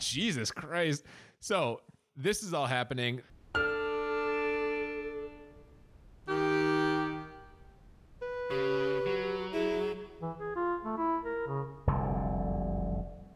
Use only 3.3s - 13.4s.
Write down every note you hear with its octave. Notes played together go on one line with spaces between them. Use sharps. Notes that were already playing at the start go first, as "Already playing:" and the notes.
D4 A4 F6
D#3 G4
B4
C#3 G4
F#3
E4 G#4
E3
G#4
F4
A3
E4
A#4
C#3
F1 C2 F#2 D3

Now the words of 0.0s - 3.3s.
Jesus Christ. So this is all happening.